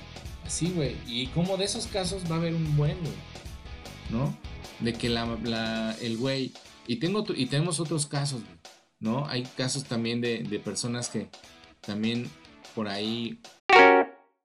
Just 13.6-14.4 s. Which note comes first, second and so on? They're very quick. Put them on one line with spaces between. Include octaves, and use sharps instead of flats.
G4 F#4 A#4 C#4